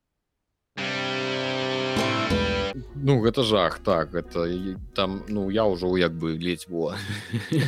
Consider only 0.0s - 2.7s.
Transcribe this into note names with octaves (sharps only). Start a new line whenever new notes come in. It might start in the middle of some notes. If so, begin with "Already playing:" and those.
G2 C3 G3
A2 A3 C4 E4
B1 E2 G#3 B4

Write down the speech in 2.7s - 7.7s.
ну гэта жах так это там ну я ўжо як бы ледзь во.